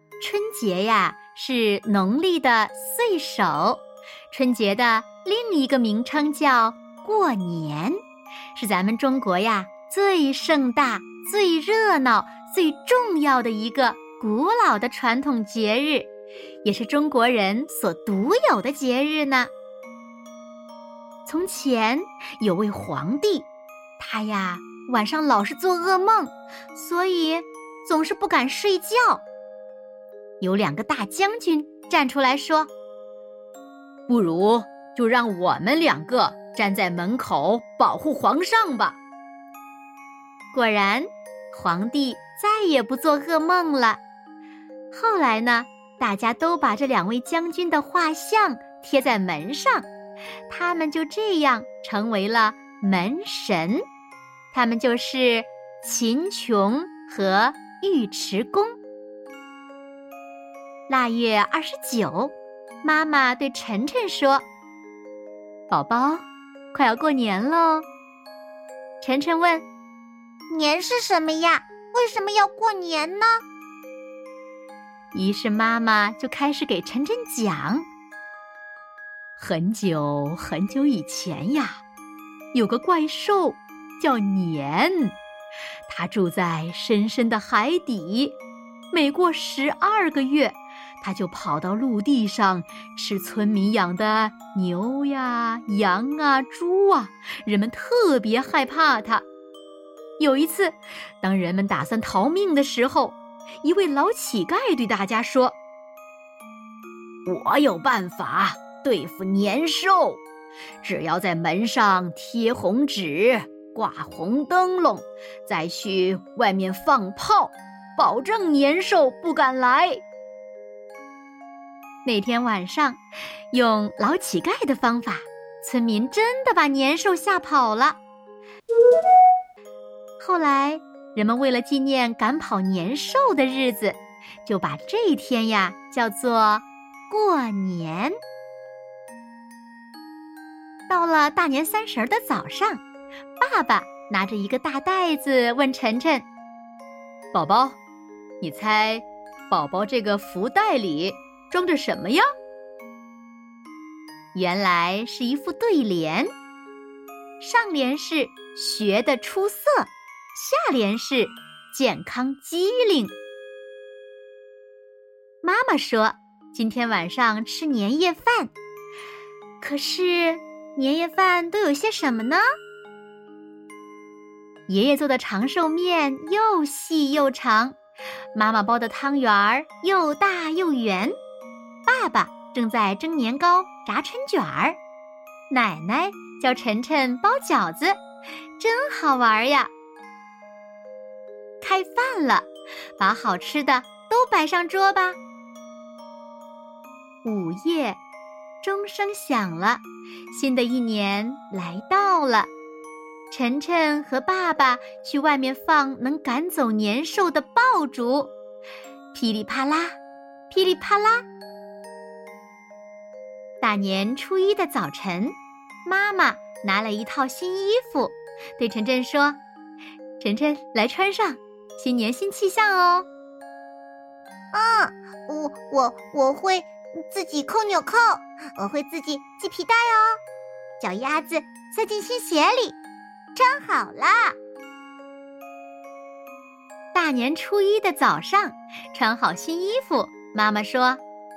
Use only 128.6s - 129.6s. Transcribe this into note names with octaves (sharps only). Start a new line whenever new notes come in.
A#4
B4
E5
F#5